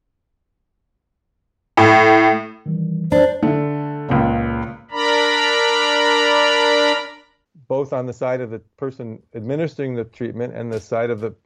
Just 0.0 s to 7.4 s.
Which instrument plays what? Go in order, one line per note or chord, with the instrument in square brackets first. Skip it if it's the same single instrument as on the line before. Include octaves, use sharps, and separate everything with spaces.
[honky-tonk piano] A2
[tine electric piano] D#3 E3 G3
[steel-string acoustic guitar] D4 [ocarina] C5
[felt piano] D3 A3
C#2 A#2 C#3
[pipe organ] D4 A#4 D5 A#5 B5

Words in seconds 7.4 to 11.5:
both on the side of the person administering the treatment and the side of the